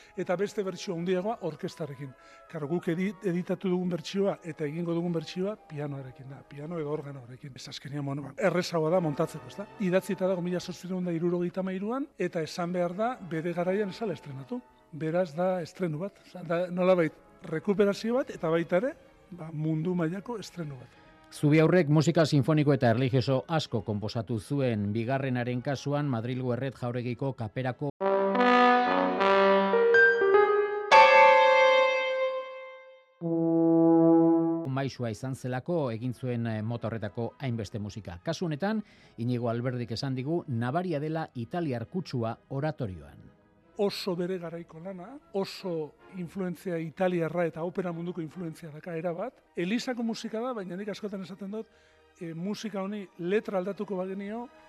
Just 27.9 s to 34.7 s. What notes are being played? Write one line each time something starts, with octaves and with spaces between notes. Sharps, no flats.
G3
B3
F#2
G3
A#4
G6
G4
G#4
C5 C#5 A5 D6
E3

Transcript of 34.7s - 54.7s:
maisua izan zelako egin zuen eh, mota horretako hainbeste musika. Kasu honetan, inigo alberdik esan digu, nabaria dela italiar kutsua oratorioan oso bere garaiko lana, oso influentzia italiarra eta opera munduko influentzia daka era bat. Elizako musika da, baina nik askotan esaten dut, e, musika honi letra aldatuko bagenio,